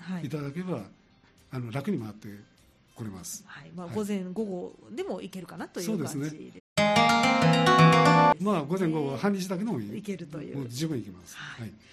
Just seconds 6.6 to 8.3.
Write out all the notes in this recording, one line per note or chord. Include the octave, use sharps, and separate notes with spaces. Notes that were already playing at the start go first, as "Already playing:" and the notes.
G#3
A#3
A#4
C4
E3
A#5
F#4
E3
A#3
D4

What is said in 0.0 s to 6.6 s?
い。ただけば、あの楽に回って来れます。はい、まあ、午前、午後でも行けるかなという感じですね。